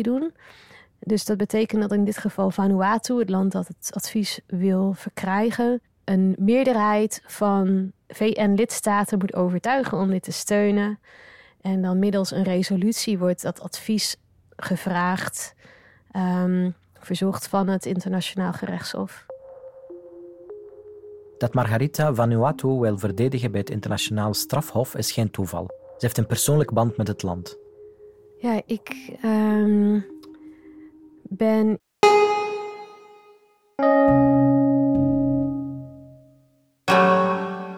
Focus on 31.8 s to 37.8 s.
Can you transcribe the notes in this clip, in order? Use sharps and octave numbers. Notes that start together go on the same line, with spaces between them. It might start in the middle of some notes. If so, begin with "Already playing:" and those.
G#4
C#4 D#5
C3
F1
F#3 G3 A3